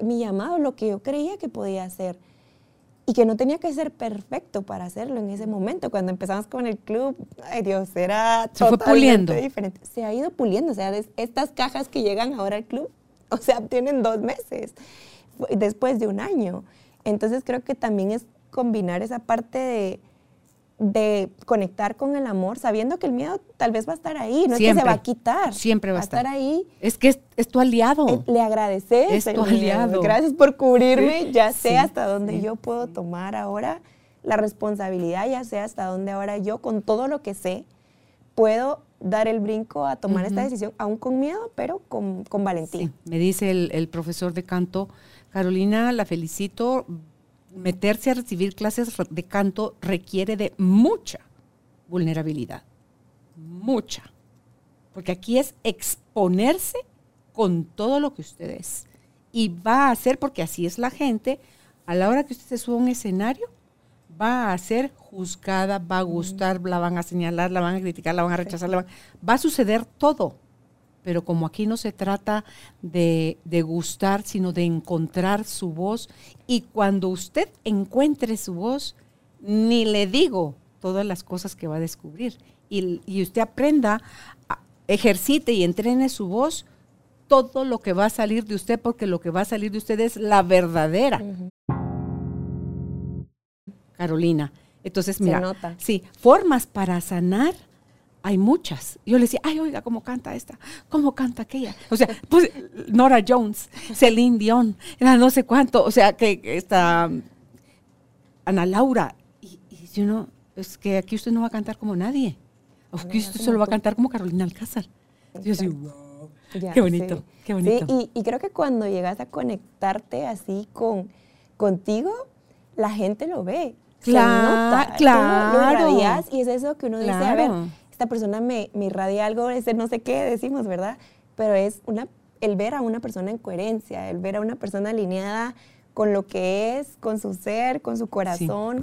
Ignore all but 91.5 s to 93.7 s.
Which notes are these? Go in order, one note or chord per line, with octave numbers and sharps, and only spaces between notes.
C2 F2 A#2 C#3